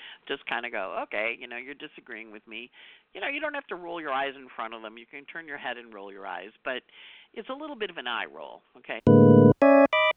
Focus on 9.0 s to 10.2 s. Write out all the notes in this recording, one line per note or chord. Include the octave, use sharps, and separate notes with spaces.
A2 D3 G#3 A#3 B4
C#4 C#5 D5 E5 G#5
D#5 B5 D6